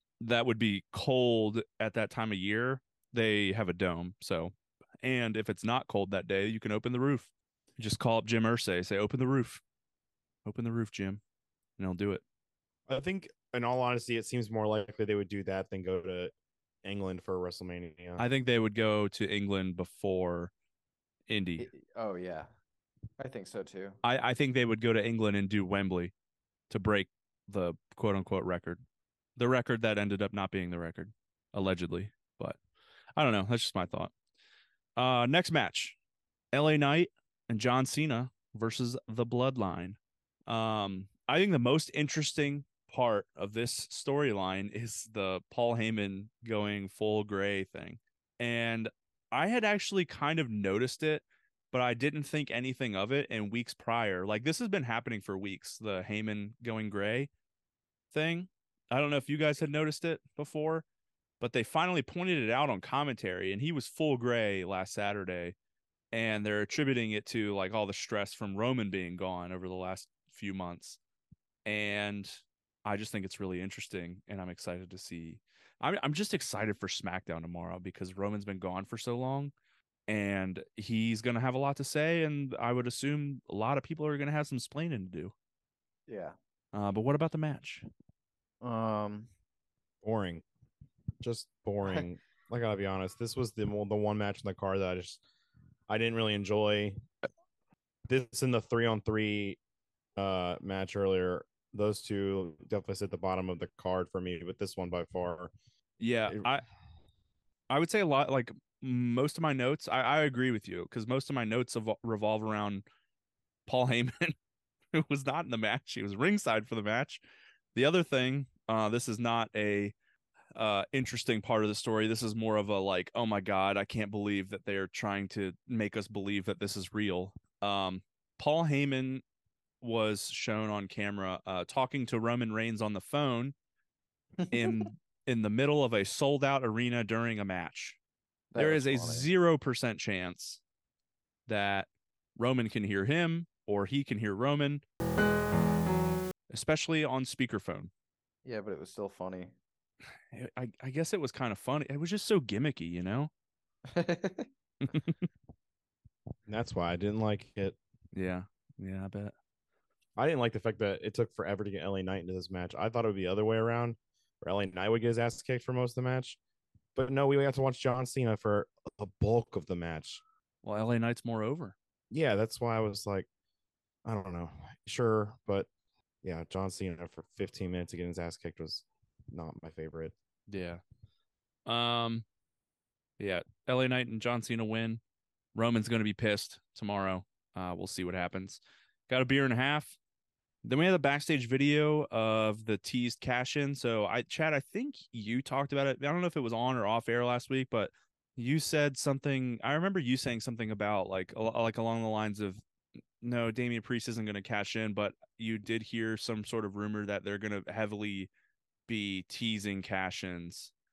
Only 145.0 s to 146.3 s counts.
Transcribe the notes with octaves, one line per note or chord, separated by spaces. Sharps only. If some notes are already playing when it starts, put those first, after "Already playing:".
Already playing: E1 E3
G#3 F#6
E2
F#3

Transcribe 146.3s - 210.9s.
especially on speakerphone Yeah, but it was still funny. I, I guess it was kind of funny. It was just so gimmicky, you know? That's why I didn't like it. Yeah. Yeah, I bet. I didn't like the fact that it took forever to get LA Knight into this match. I thought it would be the other way around, where LA Knight would get his ass kicked for most of the match. But no, we have to watch John Cena for a bulk of the match. Well, LA Knight's more over. Yeah, that's why I was like, I don't know, sure, but yeah, John Cena for 15 minutes to get his ass kicked was not my favorite. Yeah. Um yeah, LA Knight and John Cena win. Roman's gonna be pissed tomorrow. Uh we'll see what happens. Got a beer and a half. Then we had the backstage video of the teased cash in. So I Chad, I think you talked about it. I don't know if it was on or off air last week, but you said something. I remember you saying something about like like along the lines of no, Damian Priest isn't going to cash in, but you did hear some sort of rumor that they're going to heavily be teasing cash ins.